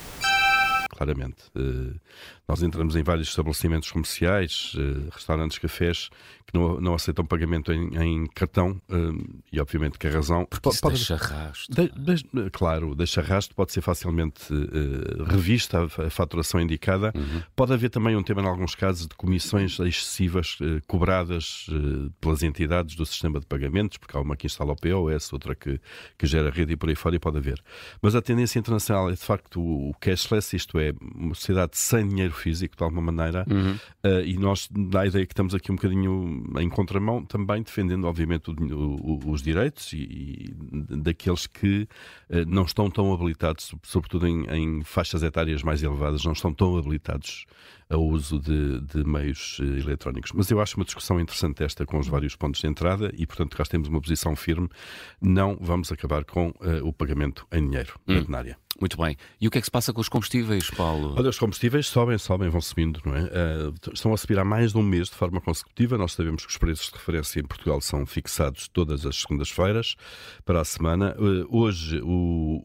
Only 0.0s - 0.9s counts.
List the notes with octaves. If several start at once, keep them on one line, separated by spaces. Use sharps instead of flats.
G5 E6 D7